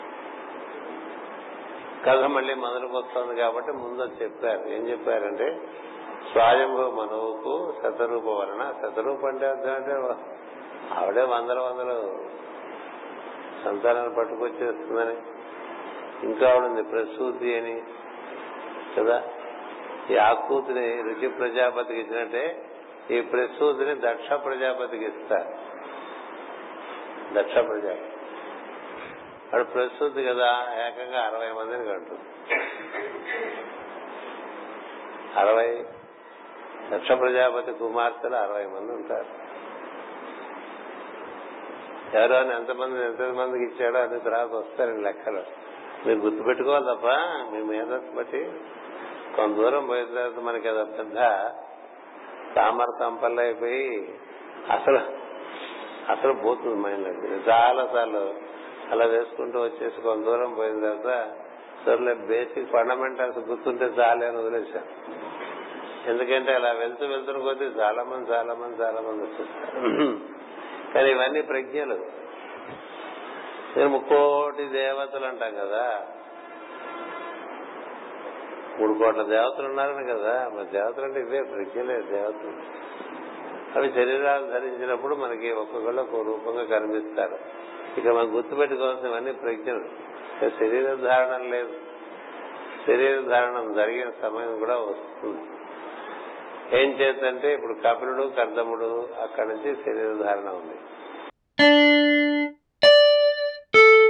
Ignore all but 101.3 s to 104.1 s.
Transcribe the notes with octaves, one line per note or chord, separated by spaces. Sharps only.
D4
D5
A4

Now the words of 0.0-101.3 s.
కథ మళ్ళీ మొదలుకు వస్తుంది కాబట్టి ముందు చెప్పారు. ఏం చెప్పారంటే స్వయంభూ మనవుకు శతరూప వలన శతరూప అంటే అర్థం అంటే ఆవిడే వందల వందలు సంతానాన్ని పట్టుకొచ్చేస్తుందని. ఇంకా ఆవిడ ప్రసూతి అని. కదా? ఈ ఆకూతిని రుచి ప్రజాపతికి ఇచ్చినట్టే ఈ ప్రసూతిని దక్ష ప్రజాపతికి ఇస్తారు దక్ష ప్రజాపతి వాడు ప్రసూతి కదా ఏకంగా అరవై మందిని కంటుంది అరవై దక్ష ప్రజాపతి కుమార్తెలు అరవై మంది ఉంటారు. ఎవరో ఎంతమంది ఎంతమందికి ఇచ్చాడో అన్ని తర్వాత వస్తారండి లెక్కలు. మీరు గుర్తుపెట్టుకోవాలి తప్ప మీ మీద బట్టి కొంత దూరం పోయిన తర్వాత మనకి అది పెద్ద తామర తంపల్లో అయిపోయి అసలు అసలు పోతుంది మైండ్ చాలా సార్లు అలా వేసుకుంటూ వచ్చేసి కొంత దూరం పోయిన తర్వాత సర్లే బేసిక్ ఫండమెంటల్స్ గుర్తుంటే చాలే అని వదిలేశాను. ఎందుకంటే అలా వెళ్తూ వెళ్తున్న కొద్దీ చాలా మంది చాలా మంది చాలా మంది వచ్చేస్తారు. కానీ ఇవన్నీ ప్రజ్ఞలు. నేను ముక్కోటి దేవతలు అంటాం కదా. మూడు కోట్ల దేవతలు ఉన్నారని కదా. మరి దేవతలు అంటే ఇవే ప్రజ్ఞలే దేవతలు. అవి శరీరాలు ధరించినప్పుడు మనకి ఒక్కొక్కళ్ళు ఒక రూపంగా కనిపిస్తారు. ఇక మనం గుర్తుపెట్టుకోవాల్సినవన్నీ ప్రజ్ఞలు. శరీర ధారణ లేదు శరీర ధారణం జరిగిన సమయం కూడా వస్తుంది. ఏం చేద్దంటే ఇప్పుడు కపిలుడు కర్దముడు అక్కడి నుంచి శరీరధారణ ఉంది.